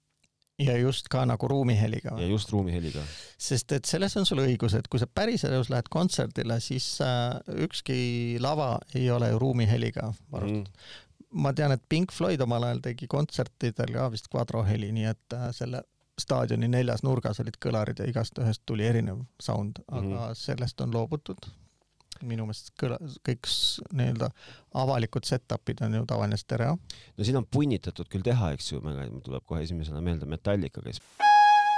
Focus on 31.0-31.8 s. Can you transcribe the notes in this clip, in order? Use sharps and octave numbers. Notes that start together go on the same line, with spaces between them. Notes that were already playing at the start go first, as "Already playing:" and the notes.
G#5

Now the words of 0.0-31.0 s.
ja just ka nagu ruumiheliga. ja just ruumiheliga. sest et selles on sul õigus, et kui sa päriselus lähed kontserdile, siis äh, ükski lava ei ole ju ruumiheliga varustatud mm. ma tean, et Pink Floyd omal ajal tegi kontsertidel ka vist kvadroheli, nii et äh, selle staadioni neljas nurgas olid kõlarid ja igast ühest tuli erinev sound, aga mm -hmm. sellest on loobutud minu meelest kõla-, kõik nii-öelda avalikud set-up'id on ju tavaline stereo. no siin on punnitatud küll teha, eks ju, mul tuleb kohe esimesena meelde Metallica, kes